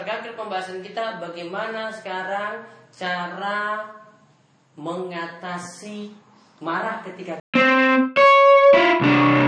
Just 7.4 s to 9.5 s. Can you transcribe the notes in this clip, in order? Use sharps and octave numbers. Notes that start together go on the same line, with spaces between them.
C4
C#5
E4 F4
C2 D4